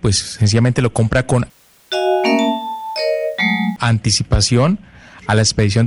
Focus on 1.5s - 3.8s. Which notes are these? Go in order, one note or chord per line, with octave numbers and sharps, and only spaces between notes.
F#4 D#5 F5 G#5
A3 A#3 C#4 A#4 E5
A5
A#4 C#5 D#5
F#3 G#3 A3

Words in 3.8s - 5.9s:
anticipación a la expedición